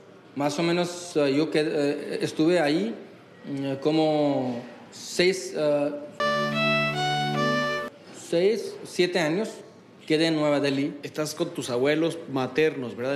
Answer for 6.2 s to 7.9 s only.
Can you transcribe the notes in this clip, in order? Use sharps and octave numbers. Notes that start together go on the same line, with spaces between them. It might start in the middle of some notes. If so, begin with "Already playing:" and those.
Already playing: D3 A3 F#4 D5
E5
F#5
B3 F#4 A4 D5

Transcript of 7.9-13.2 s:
seis, siete años, quedé en Nueva Delhi. Estás con tus abuelos maternos, ¿verdad?